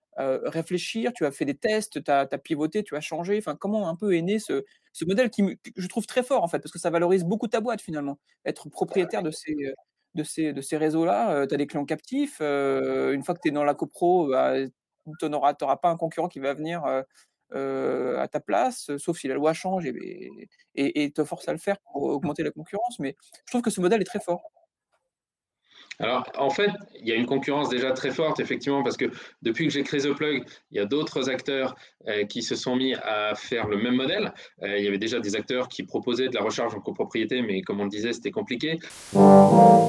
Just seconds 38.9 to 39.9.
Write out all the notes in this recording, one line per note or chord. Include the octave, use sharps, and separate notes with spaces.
G2 D3 G3
A2 E3 G3 A#3